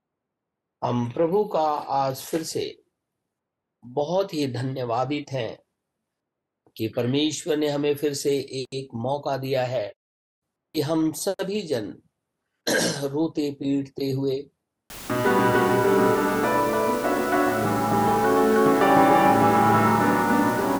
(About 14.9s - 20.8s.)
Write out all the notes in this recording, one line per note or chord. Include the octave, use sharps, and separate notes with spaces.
B2
G3 B3 F#4
B2
G3 B3 F#4
B2
G3 D4 A4
B2
G3 D4 A4
A3
E4 B4 D5
A3
E4 B4 D5
B3
D4 F#4 C#5 E5
B3
D4 F#4 C#5 E5
A2
E3 G3
A2
E3 G3
A3
C#4 F#4
A3
C#4 F#4
E3
G3 C#4 G4 D5
E3
G3 C#4 G4 D5
A2
E3 G3
A2
E3 G3
F#3
B3 D4
F#3
B3 D4
B2
G3 C#4 E4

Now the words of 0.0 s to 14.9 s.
हम प्रभु का आज फिर से बहुत ही धन्यवादित हैं कि परमेश्वर ने हमें फिर से एक मौका दिया है कि हम सभी जन रोते पीटते हुए,